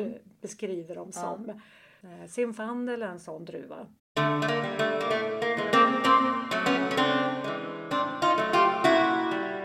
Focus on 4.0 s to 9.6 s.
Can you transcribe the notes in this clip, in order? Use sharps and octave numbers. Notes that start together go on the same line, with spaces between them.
D3 A3
A3
A#3
G3
A3
A#3
A2 A3
A#3
E3 G#3
A#3 C4
A#2 A#3 C4
F#3 A3
B3 C#4
C#4
C#3 C4 D4
E3 G#3
A2 C4 D4
D#4 F4
F#3 A3
F4 G4
A#2 E4 F#4
G3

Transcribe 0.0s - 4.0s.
Eh, beskriver dem som. Ja. Eh, Zinfandel är en sån druva.